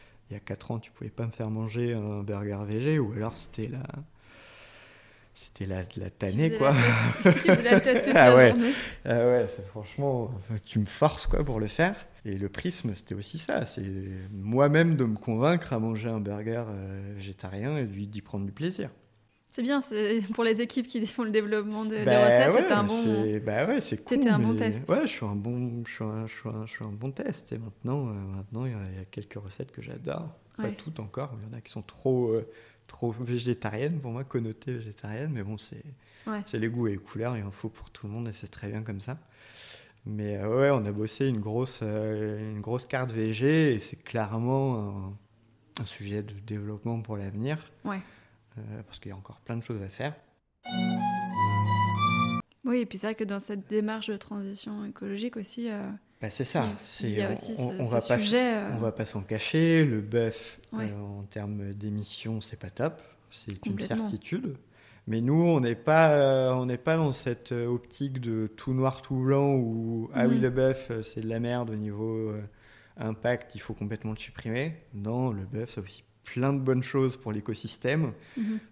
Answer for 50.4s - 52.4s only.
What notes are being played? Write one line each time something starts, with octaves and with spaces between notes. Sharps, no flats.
A#2 F#3 F#5
G#5
G#2 F3 B5
B5
A#2 F3 D6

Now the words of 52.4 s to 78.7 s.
Oui, et puis c'est vrai que dans cette démarche de transition écologique aussi, euh, Bah, c'est ça. il- C'est, y a on- aussi on, ce, on ce va pas, sujet. euh, on va pas s'en cacher. Le bœuf, Ouais. euh, en termes d'émissions, c'est pas top. C'est une certitude. Mais nous, on n'est pas, on n'est pas dans cette optique de tout noir, tout blanc où ah oui Mhm. le bœuf c'est de la merde au niveau impact, il faut complètement le supprimer. Non, le bœuf, ça a aussi plein de bonnes choses pour l'écosystème. mhm.